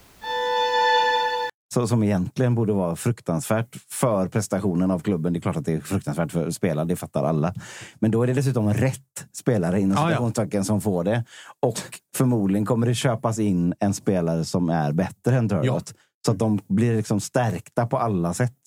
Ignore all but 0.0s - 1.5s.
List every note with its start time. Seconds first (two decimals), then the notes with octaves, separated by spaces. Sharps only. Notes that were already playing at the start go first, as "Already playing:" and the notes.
0.24 B4 A5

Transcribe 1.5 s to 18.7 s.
så, som egentligen borde vara fruktansvärt för prestationen av klubben. Det är klart att det är fruktansvärt för spelare, det fattar alla. Men då är det dessutom rätt spelare inom Ja, ja. citationstecken som får det. Och förmodligen kommer det köpas in en spelare som är bättre än Turgott. Så att de blir liksom stärkta på alla sätt.